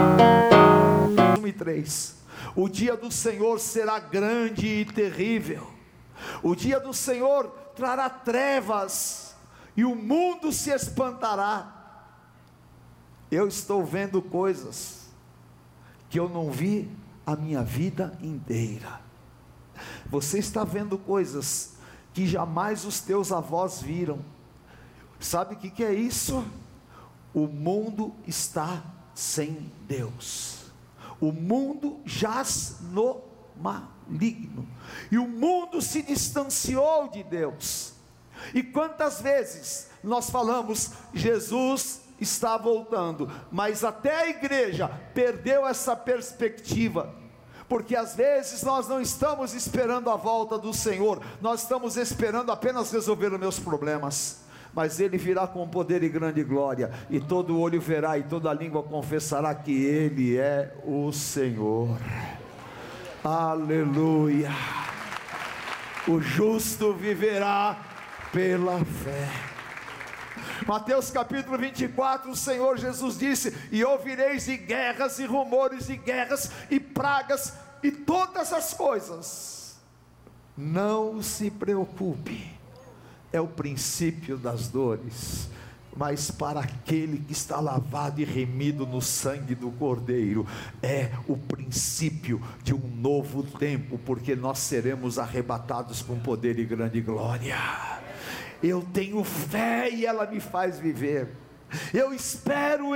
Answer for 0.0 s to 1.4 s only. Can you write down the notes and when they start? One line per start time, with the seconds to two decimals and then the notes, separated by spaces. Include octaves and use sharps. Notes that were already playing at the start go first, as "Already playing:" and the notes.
Already playing: F#2 D#3 F#3
0.19 A#3
0.51 F#2 D#3 F#3 G#3
1.18 A#2 F#3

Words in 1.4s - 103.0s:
1 e 3. O dia do Senhor será grande e terrível. O dia do Senhor trará trevas e o mundo se espantará. Eu estou vendo coisas que eu não vi a minha vida inteira. Você está vendo coisas que jamais os teus avós viram. Sabe o que, que é isso? O mundo está sem Deus. O mundo jaz no maligno. E o mundo se distanciou de Deus. E quantas vezes nós falamos, Jesus está voltando, mas até a igreja perdeu essa perspectiva. Porque às vezes nós não estamos esperando a volta do Senhor, nós estamos esperando apenas resolver os meus problemas mas ele virá com poder e grande glória, e todo olho verá e toda língua confessará que ele é o Senhor. Aleluia. O justo viverá pela fé. Mateus capítulo 24, o Senhor Jesus disse: E ouvireis de guerras e rumores de guerras e pragas e todas as coisas. Não se preocupe, é o princípio das dores mas para aquele que está lavado e remido no sangue do Cordeiro, é o princípio de um novo tempo, porque nós seremos arrebatados com poder e grande glória. Eu tenho fé e ela me faz viver. Eu espero